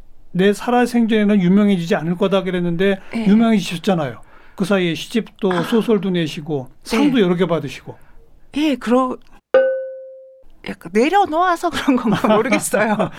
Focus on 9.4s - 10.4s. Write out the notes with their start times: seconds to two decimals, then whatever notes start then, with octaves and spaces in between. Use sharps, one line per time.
9.54 C5